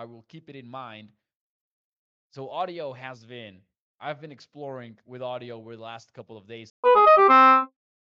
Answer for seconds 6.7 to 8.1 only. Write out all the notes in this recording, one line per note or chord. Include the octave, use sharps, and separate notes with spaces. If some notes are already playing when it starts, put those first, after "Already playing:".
B4
G#4
D#5
G4
C4